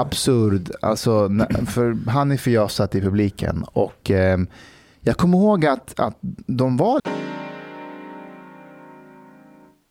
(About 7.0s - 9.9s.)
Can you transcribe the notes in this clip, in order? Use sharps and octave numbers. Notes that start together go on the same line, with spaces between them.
D#3 F#3 G#3 C4 D4